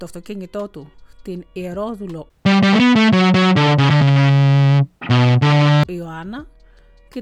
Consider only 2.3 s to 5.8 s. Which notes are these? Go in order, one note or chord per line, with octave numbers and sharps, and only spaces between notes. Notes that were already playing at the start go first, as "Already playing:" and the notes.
G3
G3
A3
B3
A3
F#3
F#3
D3
C#3
D3
C#3
B2
D3